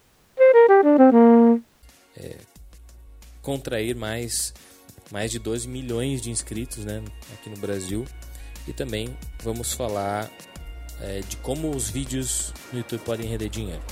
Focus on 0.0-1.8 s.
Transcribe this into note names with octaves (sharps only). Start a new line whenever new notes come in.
C5
A#4
G4
D4
C4
A#3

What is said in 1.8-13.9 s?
é, contrair mais, mais de 12 milhões de inscritos, né? Aqui no Brasil. E também vamos falar é, de como os vídeos no YouTube podem render dinheiro.